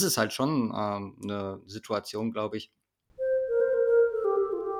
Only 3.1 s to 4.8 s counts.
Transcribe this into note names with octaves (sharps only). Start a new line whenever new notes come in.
C5
A#4
C5
A#4
A#4
A4
G4
A4
F4
G4